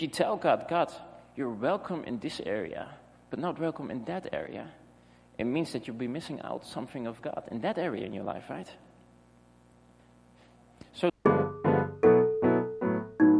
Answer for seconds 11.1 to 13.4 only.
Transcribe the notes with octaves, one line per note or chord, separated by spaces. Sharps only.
G2 D3 F3 G#3 B3 G#4
G2 D3 F3 G#3 B3
B2 F#3 B3 E4 A4
B2 F#3 B3 E4
A2 F#3 B3
A2 F#3 B3 D#4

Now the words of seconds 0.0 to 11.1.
you tell God, God, you're welcome in this area, but not welcome in that area, it means that you'll be missing out something of God in that area in your life, right? So